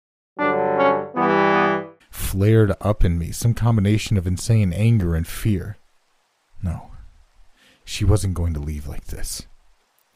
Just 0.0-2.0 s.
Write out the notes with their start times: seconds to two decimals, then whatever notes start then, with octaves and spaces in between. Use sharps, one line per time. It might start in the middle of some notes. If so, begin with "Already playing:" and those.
0.37 G2 D3 F#3 D4
0.76 C#4
1.15 G2 E3 G3 B3
1.53 B3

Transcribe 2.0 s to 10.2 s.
flared up in me, some combination of insane anger and fear. No, she wasn't going to leave like this.